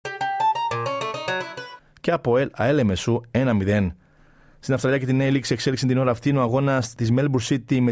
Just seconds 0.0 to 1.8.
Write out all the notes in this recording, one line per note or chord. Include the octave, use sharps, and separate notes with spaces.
G4
G4
A5
A#5
A#2
C#4
A3
D#4
F#3
E4
B4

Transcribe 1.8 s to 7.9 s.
και από ΕΛ Αέλεμεσού 1-0. Στην Αυστραλία και την Έληξη εξέλιξε την ώρα αυτή ο αγώνας της Melbourne City με